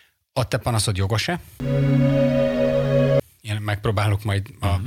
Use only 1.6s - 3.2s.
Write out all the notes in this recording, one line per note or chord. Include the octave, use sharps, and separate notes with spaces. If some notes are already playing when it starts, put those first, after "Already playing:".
Already playing: C#3 B3 C#5
D#5
C#5
G#4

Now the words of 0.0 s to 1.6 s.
a te panaszod jogos-e,